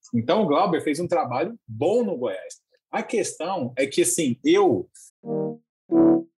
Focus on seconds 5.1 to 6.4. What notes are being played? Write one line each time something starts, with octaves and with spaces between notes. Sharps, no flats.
D#3 G3 A#3
D3 F#3 B3 E4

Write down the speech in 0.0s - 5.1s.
Então, o Glauber fez um trabalho bom no Goiás. A questão é que, assim, eu